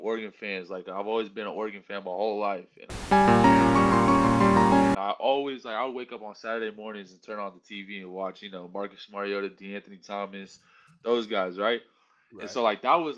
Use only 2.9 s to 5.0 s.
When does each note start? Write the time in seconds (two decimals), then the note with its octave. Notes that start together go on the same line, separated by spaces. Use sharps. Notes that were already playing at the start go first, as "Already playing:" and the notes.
3.11 G3 G#5
3.28 A#2
3.44 C#4 A#5
3.61 A#2
3.76 G3 C#6
3.92 A#2 C6
4.08 C#4 C#6
4.24 A#2 C6
4.40 G3 C6
4.56 A#2 A#5
4.72 C#4 G#5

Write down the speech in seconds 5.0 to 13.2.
I always like I would wake up on Saturday mornings and turn on the TV and watch, you know, Marcus Mariota, DeAnthony Thomas, those guys, right? And so like that was